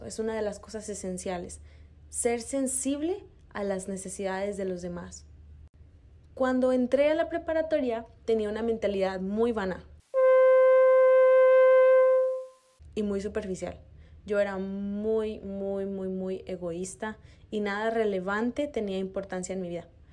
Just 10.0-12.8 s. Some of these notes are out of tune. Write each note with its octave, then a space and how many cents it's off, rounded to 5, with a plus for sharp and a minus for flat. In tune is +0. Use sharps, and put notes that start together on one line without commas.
C5 -15